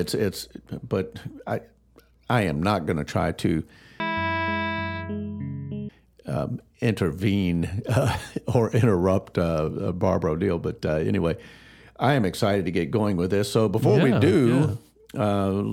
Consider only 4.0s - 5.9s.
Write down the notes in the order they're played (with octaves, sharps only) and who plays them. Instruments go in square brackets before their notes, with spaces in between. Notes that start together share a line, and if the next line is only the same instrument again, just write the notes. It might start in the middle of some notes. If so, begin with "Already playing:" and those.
Already playing: [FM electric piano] E3 G#3 [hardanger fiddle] E4
[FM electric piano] F#2
G#3
F#2
G#3
C#3
G#3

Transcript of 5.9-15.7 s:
um, intervene uh, or interrupt uh, uh, Barbara O'Neill. But uh, anyway, I am excited to get going with this. So before Yeah, we do, uh,